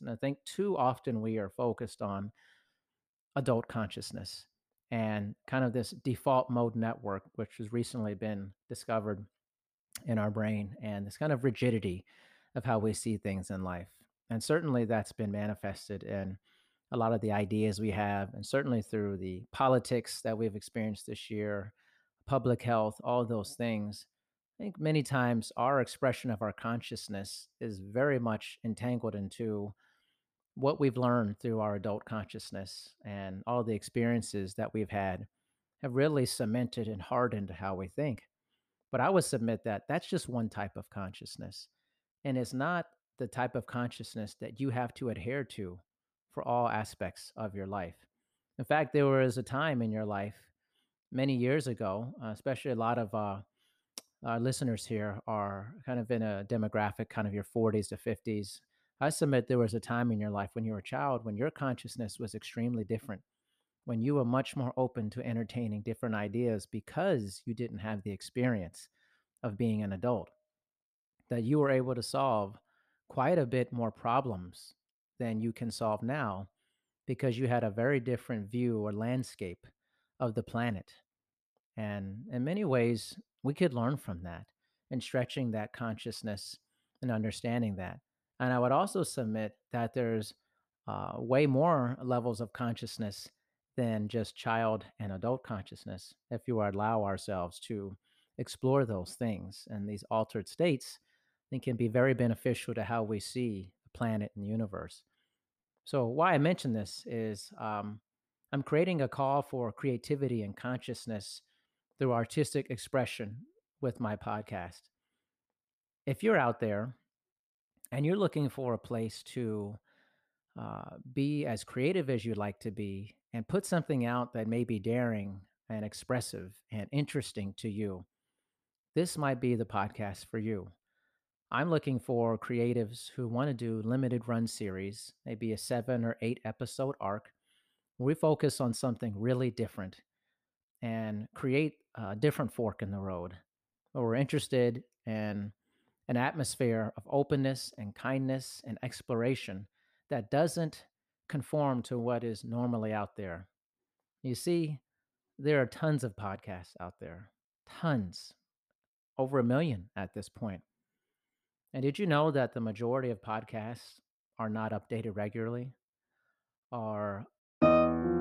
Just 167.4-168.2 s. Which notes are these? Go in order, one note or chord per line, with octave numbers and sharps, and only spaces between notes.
E2 D#5
F3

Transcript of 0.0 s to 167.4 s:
And I think too often we are focused on adult consciousness and kind of this default mode network, which has recently been discovered in our brain, and this kind of rigidity of how we see things in life. And certainly that's been manifested in a lot of the ideas we have, and certainly through the politics that we've experienced this year, public health, all those things I think many times our expression of our consciousness is very much entangled into what we've learned through our adult consciousness and all the experiences that we've had have really cemented and hardened how we think. But I would submit that that's just one type of consciousness. And it's not the type of consciousness that you have to adhere to for all aspects of your life. In fact, there was a time in your life many years ago, uh, especially a lot of uh, our listeners here are kind of in a demographic, kind of your 40s to 50s. I submit there was a time in your life when you were a child when your consciousness was extremely different, when you were much more open to entertaining different ideas because you didn't have the experience of being an adult, that you were able to solve quite a bit more problems than you can solve now because you had a very different view or landscape of the planet. And in many ways, we could learn from that and stretching that consciousness and understanding that. And I would also submit that there's uh, way more levels of consciousness than just child and adult consciousness if you allow ourselves to explore those things and these altered states they can be very beneficial to how we see the planet and the universe so why i mention this is um, i'm creating a call for creativity and consciousness through artistic expression with my podcast. If you're out there and you're looking for a place to uh, be as creative as you'd like to be and put something out that may be daring and expressive and interesting to you, this might be the podcast for you. I'm looking for creatives who want to do limited run series, maybe a seven or eight episode arc. We focus on something really different and create a different fork in the road. But we're interested in an atmosphere of openness and kindness and exploration that doesn't conform to what is normally out there. You see, there are tons of podcasts out there, tons, over a million at this point. And did you know that the majority of podcasts are not updated regularly? Are